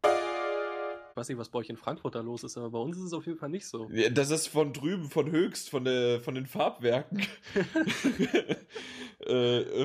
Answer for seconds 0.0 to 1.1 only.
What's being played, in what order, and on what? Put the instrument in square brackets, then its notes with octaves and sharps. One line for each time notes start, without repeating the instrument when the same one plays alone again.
[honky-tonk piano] F4 G#4 D5 D#5 F5 F#5